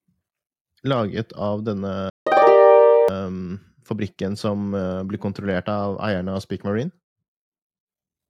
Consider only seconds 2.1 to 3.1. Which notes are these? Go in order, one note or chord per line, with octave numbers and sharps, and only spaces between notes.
D#5
G5
D5
A#4
G4